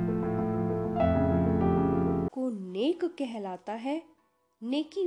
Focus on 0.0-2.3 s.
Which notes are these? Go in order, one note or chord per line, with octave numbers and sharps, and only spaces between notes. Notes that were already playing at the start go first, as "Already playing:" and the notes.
Already playing: A2 F3
A3
A2
A2
F3
A3
A2
F5
F2 E5
C#3
F3
A3
F2 G4
C#3
F3
A3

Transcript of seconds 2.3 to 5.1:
को नेक कहलाता है, नेकी